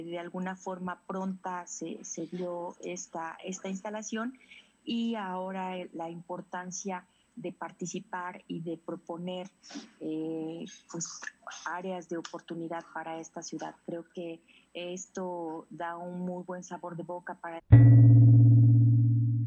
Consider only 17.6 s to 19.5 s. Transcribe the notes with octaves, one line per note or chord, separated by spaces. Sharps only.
A#2 C#4 D4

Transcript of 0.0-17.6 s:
de alguna forma pronta se, se dio esta, esta instalación y ahora la importancia de participar y de proponer eh, pues, áreas de oportunidad para esta ciudad. Creo que esto da un muy buen sabor de boca para